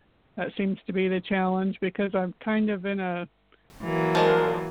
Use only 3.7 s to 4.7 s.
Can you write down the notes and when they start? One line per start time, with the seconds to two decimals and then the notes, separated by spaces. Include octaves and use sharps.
3.82 E3 F#3 A#3
4.15 F3 G#3 D4 A#4